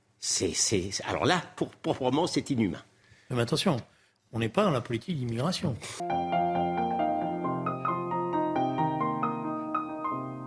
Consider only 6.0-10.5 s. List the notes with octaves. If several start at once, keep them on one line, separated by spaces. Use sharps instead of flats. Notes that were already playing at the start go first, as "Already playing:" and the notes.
Already playing: F3 F5
F2 G5
F3 F5
F2 G5
A#3 G5
G5
D#4 F5
F3 G5
C3 C6
C3 D#6
D#6
F3 C6
F3 A#5
D#4 A#5
C3 G5
D#3 A#5
A#3 C6
A#3 D#6
D#4
D#4
D#6
D#4
C6
C3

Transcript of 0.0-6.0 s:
C'est, alors là, pour, moi, c'est inhumain. Mais attention, on n'est pas dans la politique d'immigration.